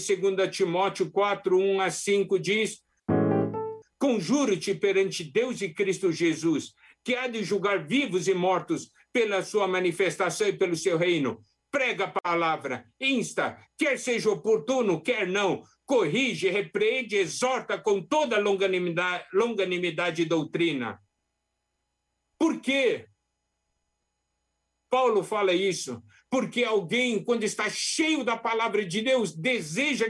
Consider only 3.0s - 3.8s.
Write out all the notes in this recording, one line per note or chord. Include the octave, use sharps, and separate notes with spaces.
A2 E3 G#3 C#4 F#4
G4
A4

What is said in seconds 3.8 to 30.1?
conjuro-te perante Deus e Cristo Jesus, que há de julgar vivos e mortos pela sua manifestação e pelo seu reino. Prega a palavra, insta, quer seja oportuno, quer não, corrige, repreende, exorta com toda longanimidade, longanimidade e doutrina. Por quê? Paulo fala isso porque alguém, quando está cheio da palavra de Deus, deseja